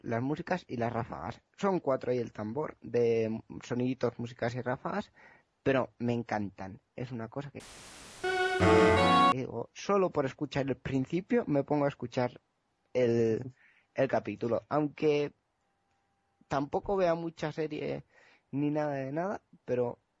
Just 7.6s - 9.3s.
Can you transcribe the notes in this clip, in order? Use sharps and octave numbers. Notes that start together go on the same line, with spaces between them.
F#4
F#2 A2 F3 D#4
F3 B3 C#4 C#5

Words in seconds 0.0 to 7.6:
las músicas y las ráfagas. Son cuatro y el tambor de soniditos, músicas y ráfagas, pero me encantan. Es una cosa que